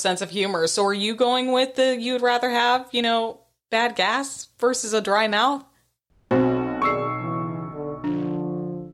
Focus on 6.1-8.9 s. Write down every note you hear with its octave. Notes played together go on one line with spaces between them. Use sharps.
B1 C4 F#4 C5
D#3 G#4 D5 C#6 E6 C7
C#3 E3
D3
D3 F3 D4